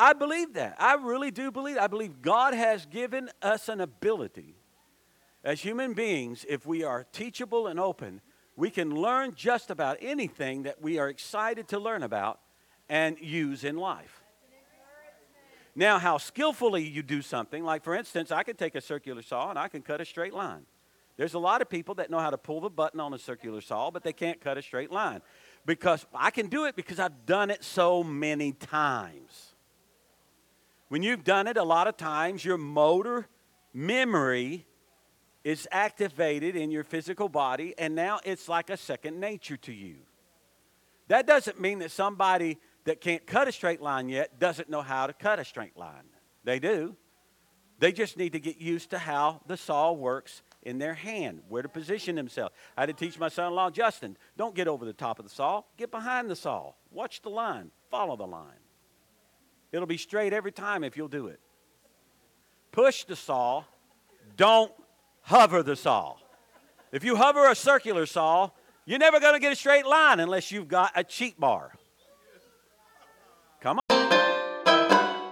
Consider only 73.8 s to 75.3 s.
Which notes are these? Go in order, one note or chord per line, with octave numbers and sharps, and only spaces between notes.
A#3 C4 G4 A#5
D4 F4 G4 C5
D#3 E4 D#5 E5 G5
F#4 G#4 C5 F#5 B5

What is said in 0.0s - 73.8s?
I believe that. I really do believe. I believe God has given us an ability as human beings, if we are teachable and open, we can learn just about anything that we are excited to learn about and use in life. Now, how skillfully you do something, like for instance, I can take a circular saw and I can cut a straight line. There's a lot of people that know how to pull the button on a circular saw, but they can't cut a straight line. Because I can do it because I've done it so many times. When you've done it a lot of times, your motor memory is activated in your physical body, and now it's like a second nature to you. That doesn't mean that somebody that can't cut a straight line yet doesn't know how to cut a straight line. They do. They just need to get used to how the saw works in their hand, where to position themselves. I had to teach my son in law, Justin, don't get over the top of the saw, get behind the saw. Watch the line, follow the line. It'll be straight every time if you'll do it. Push the saw, don't hover the saw. If you hover a circular saw, you're never going to get a straight line unless you've got a cheat bar. Come